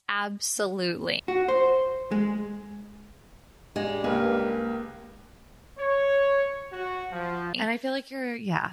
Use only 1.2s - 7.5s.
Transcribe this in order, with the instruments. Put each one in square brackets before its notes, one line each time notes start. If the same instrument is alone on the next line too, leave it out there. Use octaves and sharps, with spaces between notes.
[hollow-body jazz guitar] F#4
C5
G#3
[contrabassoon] G2 [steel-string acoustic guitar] G3 G#3
[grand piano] C#2 G#5 [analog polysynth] A#3 A#4 [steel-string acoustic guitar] B4
[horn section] C#5
F#4
F3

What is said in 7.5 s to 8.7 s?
And I feel like you're, yeah.